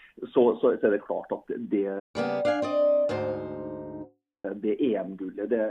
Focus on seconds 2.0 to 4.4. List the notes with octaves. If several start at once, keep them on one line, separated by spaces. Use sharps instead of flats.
C#3 G3 A#3 B3
D4 F5 G#5
C4 D5 D#5
D2 G#2 D#4 C5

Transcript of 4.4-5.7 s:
det EM-gullet